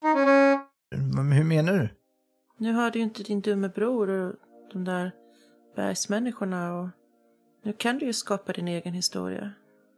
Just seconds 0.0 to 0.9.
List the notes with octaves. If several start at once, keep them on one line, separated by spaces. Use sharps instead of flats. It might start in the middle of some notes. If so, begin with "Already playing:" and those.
D#4
C#4
C#4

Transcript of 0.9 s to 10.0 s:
men hur menar du? Nu har du ju inte din dumme bror och de där bergsmänniskorna och nu kan du ju skapa din egen historia.